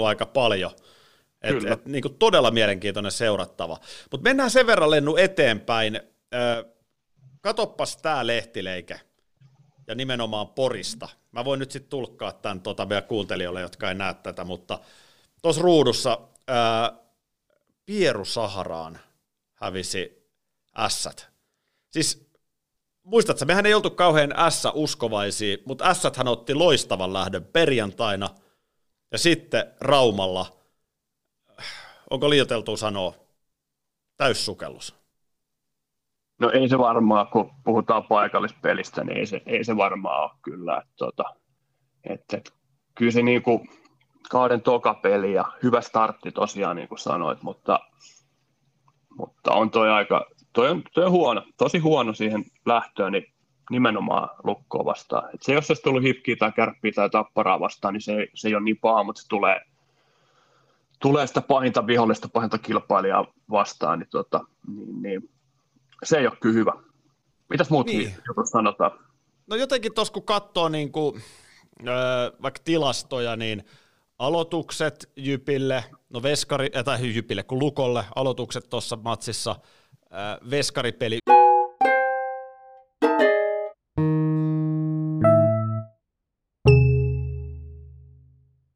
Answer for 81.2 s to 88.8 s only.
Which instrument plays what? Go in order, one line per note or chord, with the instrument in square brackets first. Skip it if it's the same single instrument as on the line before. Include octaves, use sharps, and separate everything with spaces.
[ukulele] F#4 B4 G#5
C5 G5
D#4 A#4 E5 A5
G#4 D5 D#5
[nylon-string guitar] D#3
[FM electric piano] A2 E5
[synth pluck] D#2 C3 G#4 E7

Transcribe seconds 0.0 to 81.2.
aika paljon. Et, et, niin kuin todella mielenkiintoinen seurattava. Mutta mennään sen verran lennu eteenpäin. Ö, katoppas tämä lehtileike ja nimenomaan Porista. Mä voin nyt sitten tulkkaa tämän tota, vielä kuuntelijoille, jotka ei näe tätä, mutta tuossa ruudussa ää, Pieru Saharaan hävisi ässät. Siis muistatko, mehän ei oltu kauhean S-uskovaisia, mutta s hän otti loistavan lähdön perjantaina, ja sitten Raumalla, onko liioteltu sanoa, täyssukellus? No ei se varmaan, kun puhutaan paikallispelistä, niin ei se, ei se varmaan ole kyllä. Että, tota, että, että, kyllä se niin kuin kauden toka peli ja hyvä startti tosiaan, niin kuin sanoit, mutta, mutta on toi aika, toi on, toi on huono, tosi huono siihen lähtöön, niin nimenomaan lukkoa vastaan. Et se, jos olisi tullut hipkiä tai kärppiä tai tapparaa vastaan, niin se, se ei ole niin paha, mutta se tulee, tulee sitä pahinta vihollista, pahinta kilpailijaa vastaan, niin, tota, niin, niin se ei ole kyllä hyvä. Mitäs muut niin. sanotaan? No jotenkin tuossa kun katsoo niin kuin, öö, vaikka tilastoja, niin aloitukset Jypille, no Veskari, äh, tai Jypille kuin Lukolle, aloitukset tuossa matsissa, Veskaripeli